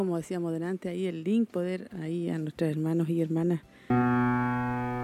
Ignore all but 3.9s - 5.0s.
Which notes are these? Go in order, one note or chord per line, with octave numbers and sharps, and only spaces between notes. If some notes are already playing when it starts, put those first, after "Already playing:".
Already playing: B2